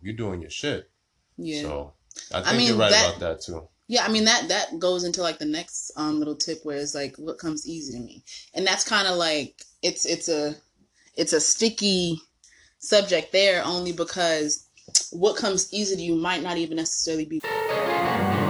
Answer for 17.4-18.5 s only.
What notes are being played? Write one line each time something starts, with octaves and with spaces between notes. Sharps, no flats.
A4 A#4
G#4 B4 C#5 D#5
F4 G#4
F2 A#3 F#4
G2
C2 D3 D#3 F3